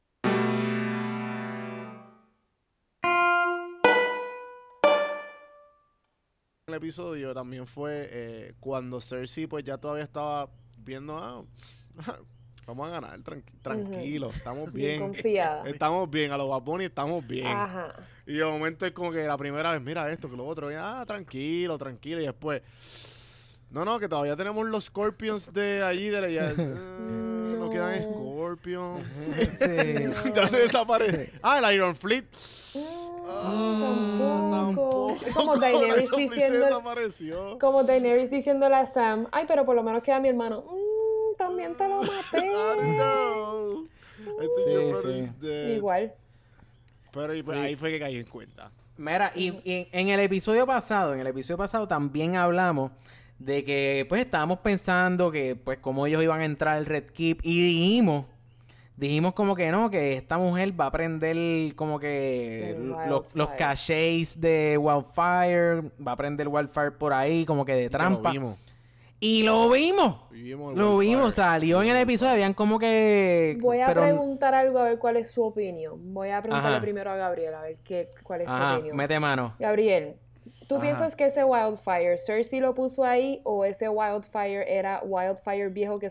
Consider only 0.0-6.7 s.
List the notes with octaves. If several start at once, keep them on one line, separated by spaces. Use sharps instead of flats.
B2 G3 A3
F4
B4
D5